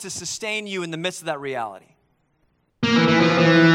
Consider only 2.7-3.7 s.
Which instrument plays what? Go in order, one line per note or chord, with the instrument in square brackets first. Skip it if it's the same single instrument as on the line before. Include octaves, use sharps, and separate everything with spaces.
[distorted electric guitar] A#3
E3
E3
F3
E3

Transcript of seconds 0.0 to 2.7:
to sustain you in the midst of that reality?